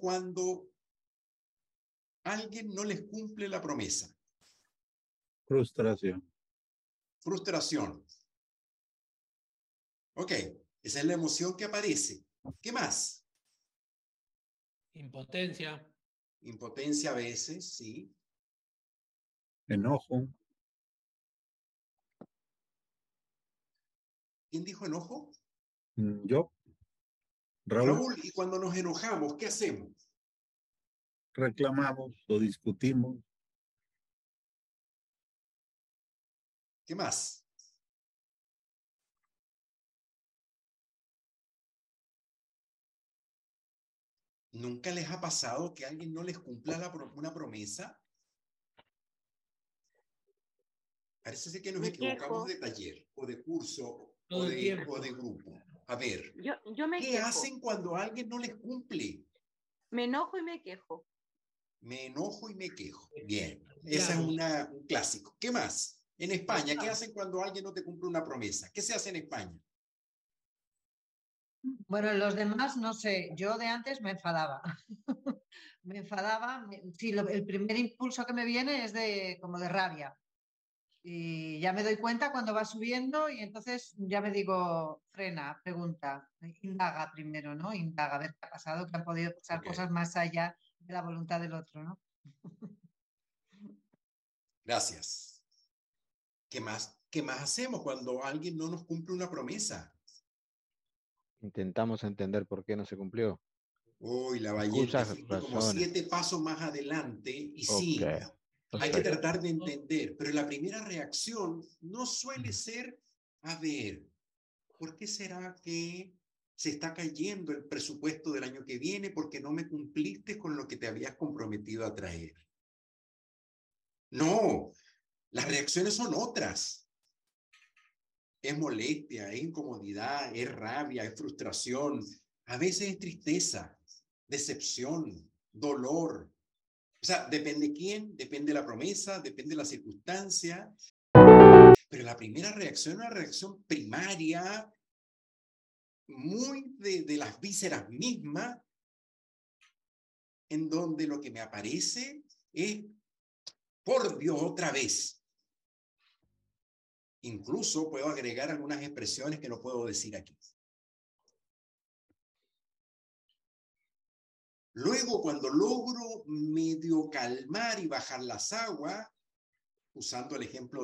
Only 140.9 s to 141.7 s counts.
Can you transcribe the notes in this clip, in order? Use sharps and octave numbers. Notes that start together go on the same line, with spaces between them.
B1 B2 B4
A4
G4
F#4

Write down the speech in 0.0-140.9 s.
cuando alguien no les cumple la promesa? Frustración. Frustración. Ok, esa es la emoción que aparece. ¿Qué más? Impotencia. Impotencia a veces, sí. Enojo. ¿Quién dijo enojo? Mm, Yo. Raúl. Raúl, y cuando nos enojamos, ¿qué hacemos? reclamamos o discutimos. ¿Qué más? ¿Nunca les ha pasado que alguien no les cumpla la pro- una promesa? Parece ser que nos Me equivocamos quejo. de taller o de curso de, o de grupo. A ver, Yo, yo me ¿qué quejo. hacen cuando alguien no les cumple? Me enojo y me quejo. Me enojo y me quejo. Bien, esa es una, un clásico. ¿Qué más? En España, ¿qué hacen cuando alguien no te cumple una promesa? ¿Qué se hace en España? Bueno, los demás no sé, yo de antes me enfadaba. me enfadaba, sí, lo- el primer impulso que me viene es de como de rabia. Y ya me doy cuenta cuando va subiendo y entonces ya me digo, frena, pregunta, indaga primero, ¿no? Indaga, a ver qué ha pasado, que han podido pasar cosas más allá de la voluntad del otro, ¿no? Gracias. ¿Qué más? ¿Qué más hacemos cuando alguien no nos cumple una promesa? Intentamos entender por qué no se cumplió. Uy, la ballena como siete pasos más adelante y sí, Ok. Hay que tratar de entender, pero la primera reacción no suele ser, a ver, ¿por qué será que se está cayendo el presupuesto del año que viene porque no me cumpliste con lo que te habías comprometido a traer? No, las reacciones son otras. Es molestia, es incomodidad, es rabia, es frustración, a veces es tristeza, decepción, dolor, o sea, depende quién, depende la promesa, depende la circunstancia,